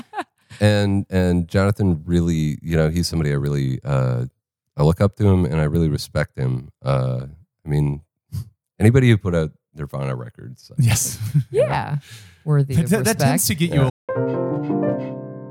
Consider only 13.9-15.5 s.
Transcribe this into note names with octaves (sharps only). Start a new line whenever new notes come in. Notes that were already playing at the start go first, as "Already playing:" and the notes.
C5
C3 A#4
F3 C4
D3
G3 A#3 D4 F4
D5
C3 C5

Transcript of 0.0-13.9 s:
and and Jonathan really, you know, he's somebody I really uh, I look up to him and I really respect him. Uh, I mean, anybody who put out Nirvana records, Yes. yeah, worthy of That, that tends to get you a, Yeah.